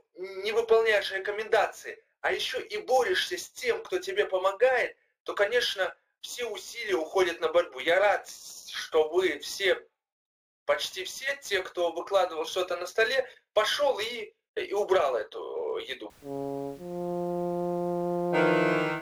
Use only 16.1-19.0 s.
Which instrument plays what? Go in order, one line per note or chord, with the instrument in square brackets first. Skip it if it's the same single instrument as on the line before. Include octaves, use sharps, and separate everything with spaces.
[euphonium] C#3
F3
[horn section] D#3 E3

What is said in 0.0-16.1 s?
не выполняешь рекомендации, а еще и борешься с тем, кто тебе помогает, то, конечно, все усилия уходят на борьбу. Я рад, что вы все, почти все, те, кто выкладывал что-то на столе, пошел и, и убрал эту еду.